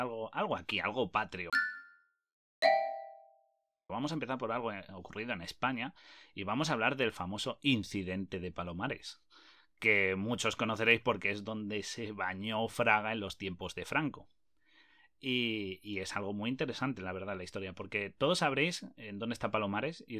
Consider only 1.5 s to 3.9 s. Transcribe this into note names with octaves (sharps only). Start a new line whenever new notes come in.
F6 F#6 A6
D#5 E5 F#5 G5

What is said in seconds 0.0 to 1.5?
algo, algo aquí, algo patrio.